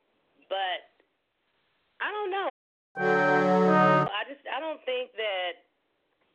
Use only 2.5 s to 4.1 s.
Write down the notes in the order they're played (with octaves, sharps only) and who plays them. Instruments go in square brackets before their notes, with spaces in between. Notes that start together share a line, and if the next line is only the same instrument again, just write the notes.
[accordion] D3 F#3 [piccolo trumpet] G5
[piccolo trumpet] D#4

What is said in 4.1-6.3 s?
I just I don't think that